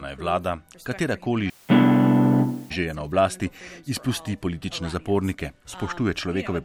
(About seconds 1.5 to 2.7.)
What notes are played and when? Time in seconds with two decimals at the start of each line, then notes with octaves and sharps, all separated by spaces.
1.70 C3 G3 B3 D4 E4 A4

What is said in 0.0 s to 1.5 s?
naj vlada, katerakoli